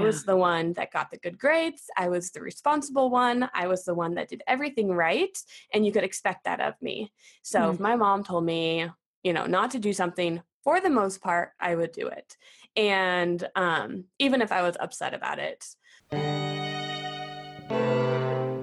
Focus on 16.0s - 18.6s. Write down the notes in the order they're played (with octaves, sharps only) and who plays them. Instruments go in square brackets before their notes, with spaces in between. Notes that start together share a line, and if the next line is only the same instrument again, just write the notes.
[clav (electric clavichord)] D3 G3 [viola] D#5 F#5
[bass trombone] C3 [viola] D#3 B4 [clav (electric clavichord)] A3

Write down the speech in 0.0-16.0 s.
was the one that got the good grades. I was the responsible one. I was the one that did everything right. And you could expect that of me. So mm. if my mom told me, you know, not to do something, for the most part, I would do it. And um, even if I was upset about it.